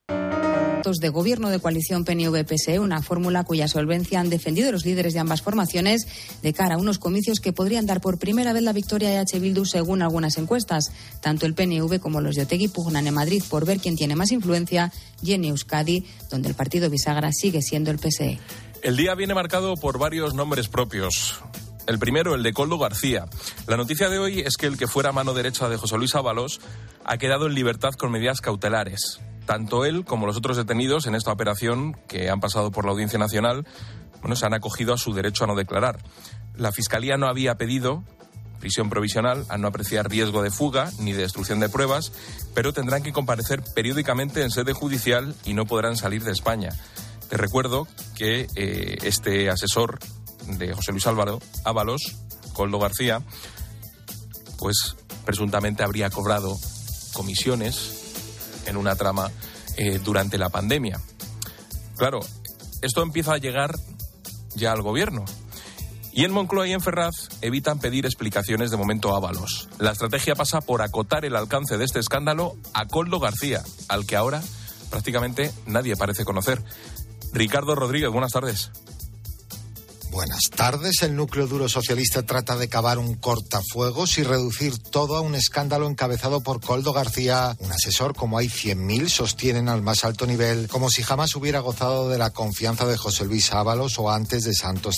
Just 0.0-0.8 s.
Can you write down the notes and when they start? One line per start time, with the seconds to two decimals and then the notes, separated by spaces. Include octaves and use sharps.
0.09 F#2 D4
0.30 F#2 D#4
0.43 D#4
0.53 D#3 D4